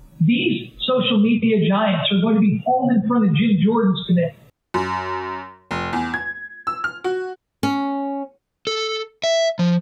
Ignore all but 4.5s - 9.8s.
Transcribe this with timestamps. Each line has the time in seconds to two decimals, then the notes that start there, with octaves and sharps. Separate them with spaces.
4.74 F#2
5.71 F1
5.93 E2
6.14 G#6
6.67 E6
6.84 F6
7.04 F#4
7.63 C#4
8.67 A4
9.24 E5
9.59 F3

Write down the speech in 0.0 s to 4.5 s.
These social media giants are going to be hauled in front of Jim Jordan's committee.